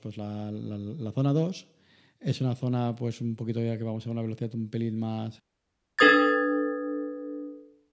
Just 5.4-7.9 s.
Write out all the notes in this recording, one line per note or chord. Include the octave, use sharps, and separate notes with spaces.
D4 A4 B4 D#6 G#6 A6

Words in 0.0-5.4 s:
Pues la, la, zona 2 es una zona pues un poquito ya que vamos a una velocidad un pelín más,